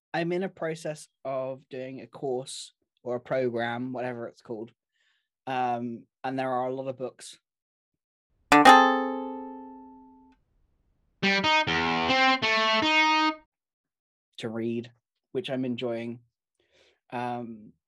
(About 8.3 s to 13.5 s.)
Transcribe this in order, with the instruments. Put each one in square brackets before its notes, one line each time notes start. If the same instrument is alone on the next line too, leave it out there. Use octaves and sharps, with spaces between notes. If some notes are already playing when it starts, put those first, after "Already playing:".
[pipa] D3
C4 G#4 A4
[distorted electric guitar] G3
D#4
E2
C4
A3
D#4